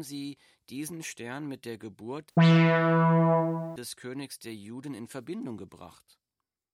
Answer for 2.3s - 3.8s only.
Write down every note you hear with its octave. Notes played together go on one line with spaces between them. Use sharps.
E3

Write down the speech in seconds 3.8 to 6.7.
des Königs der Juden in Verbindung gebracht?